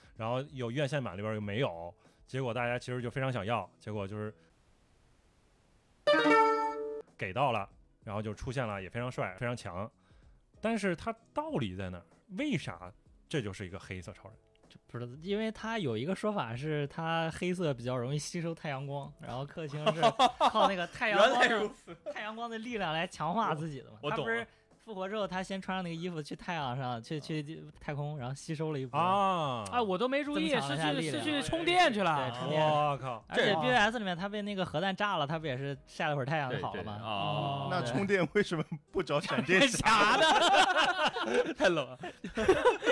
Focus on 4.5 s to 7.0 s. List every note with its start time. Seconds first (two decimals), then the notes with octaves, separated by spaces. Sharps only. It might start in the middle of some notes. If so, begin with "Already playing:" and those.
6.07 D5
6.13 D#4
6.19 A#4
6.24 D4
6.30 A4